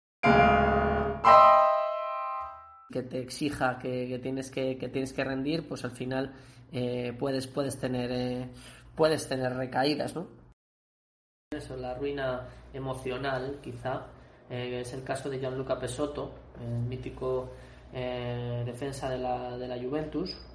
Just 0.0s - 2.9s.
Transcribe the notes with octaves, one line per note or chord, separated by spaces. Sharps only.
D1 C#3 G#3 F5 D7
D#5 E5 G5 B5 C6 E6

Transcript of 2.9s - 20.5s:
que te exija que, tienes que, tienes que rendir, pues al final eh, puedes, puedes tener eh, puedes tener recaídas, ¿no? Eso, la ruina emocional, quizá, eh, es el caso de Gianluca Pesotto, el mítico eh, defensa de la, de la Juventus